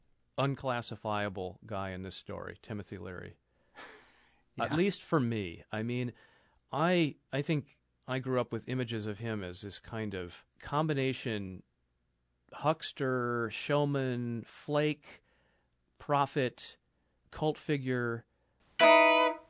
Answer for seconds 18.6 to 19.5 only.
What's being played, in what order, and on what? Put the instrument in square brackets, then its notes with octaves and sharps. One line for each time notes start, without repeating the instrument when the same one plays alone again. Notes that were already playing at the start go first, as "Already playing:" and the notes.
[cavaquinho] D#4 E4 [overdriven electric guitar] B4